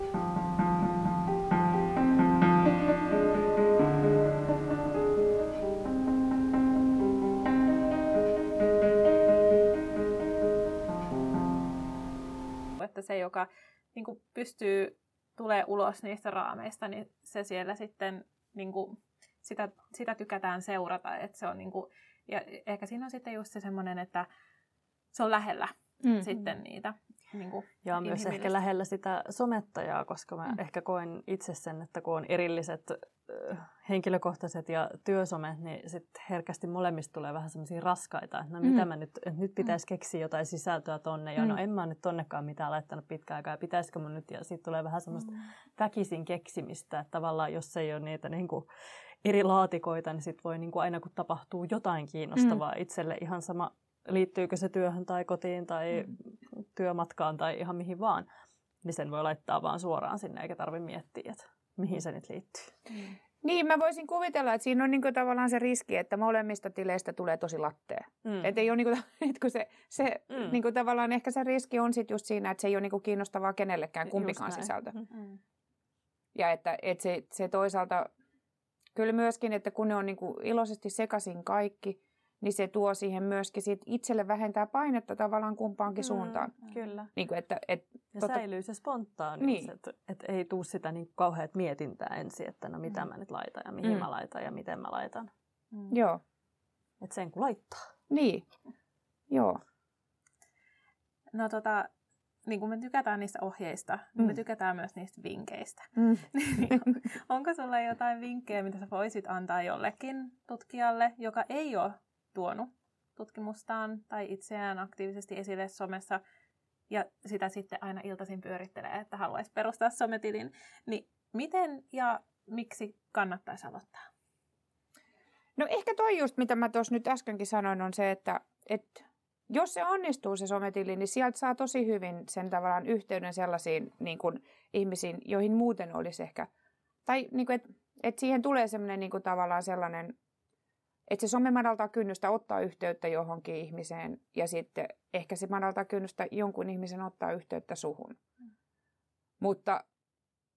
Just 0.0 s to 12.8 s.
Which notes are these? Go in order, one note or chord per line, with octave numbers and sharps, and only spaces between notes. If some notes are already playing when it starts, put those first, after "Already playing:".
Already playing: G4
F3
F3
F3
F3
F3
G4
F3
G4
C4
F3
F3
D4
D4
G#3
G#3
G#3
D3
G#3
D4
D4
D4
G#4
G#3
D#4
G3
C4
C4
C4
C4
C4
G3
G3
C4
D#4
D#4
G#3
D#4
G#3
G#3
D#4
G#3
G#3
D#4
G#3
D#4
G#3
D#4
F3
C3
F3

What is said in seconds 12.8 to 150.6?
että se, joka niin kuin pystyy tulee ulos niistä raameista, niin se siellä sitten niin kuin, sitä, sitä tykätään seurata. Että se on niin kuin, ja ehkä siinä on sitten just se semmoinen, että se on lähellä mm. sitten niitä niin kuin Ja myös ehkä lähellä sitä somettajaa, koska mä mm. ehkä koen itse sen, että kun on erilliset henkilökohtaiset ja työsomet, niin sitten herkästi molemmista tulee vähän semmoisia raskaita, että no mm. mitä mä nyt, että nyt pitäisi mm. keksiä jotain sisältöä tonne, ja no mm. no en mä nyt tonnekaan mitään laittanut pitkään aikaa, ja pitäisikö mun nyt, ja sitten tulee vähän semmoista mm. väkisin keksimistä, että tavallaan jos ei ole niitä niin kuin eri laatikoita, niin sitten voi niin kuin aina kun tapahtuu jotain kiinnostavaa mm. itselle ihan sama, liittyykö se työhön tai kotiin tai mm. työmatkaan tai ihan mihin vaan, niin sen voi laittaa vaan suoraan sinne, eikä tarvitse miettiä, että mihin se nyt liittyy. Mm. Niin, mä voisin kuvitella, että siinä on niinku tavallaan se riski, että molemmista tileistä tulee tosi lattea. Mm. Että ei ole niinku, et kun se, se mm. niinku tavallaan ehkä se riski on sit just siinä, että se ei ole niinku kiinnostavaa kenellekään kumpikaan sisältö. Mm. Ja että, että se, se toisaalta, kyllä myöskin, että kun ne on niinku iloisesti sekaisin kaikki– niin se tuo siihen myöskin sit itselle vähentää painetta tavallaan kumpaankin mm, suuntaan. Kyllä. Niin kuin, että, et, ja totta... säilyy se spontaanius, niin. että et ei tule sitä niin kauheat mietintää ensin, että no mitä mm. mä nyt laitan ja mihin mm. mä laitan ja miten mä laitan. Mm. Joo. Että sen kun laittaa. Niin, joo. No tota, niin kuin me tykätään niistä ohjeista, niin mm. me tykätään myös niistä vinkkeistä. Mm. Onko sulla jotain vinkkejä, mitä sä voisit antaa jollekin tutkijalle, joka ei ole tuonut tutkimustaan tai itseään aktiivisesti esille somessa ja sitä sitten aina iltaisin pyörittelee, että haluaisi perustaa sometilin, niin miten ja miksi kannattaisi aloittaa? No ehkä toi just, mitä mä tuossa nyt äskenkin sanoin, on se, että, että jos se onnistuu se sometili, niin sieltä saa tosi hyvin sen tavallaan yhteyden sellaisiin niin kuin, ihmisiin, joihin muuten olisi ehkä, tai niin kuin, että, että siihen tulee semmoinen niin kuin, tavallaan sellainen että se some madaltaa kynnystä ottaa yhteyttä johonkin ihmiseen ja sitten ehkä se madaltaa kynnystä jonkun ihmisen ottaa yhteyttä suhun. Mm. Mutta,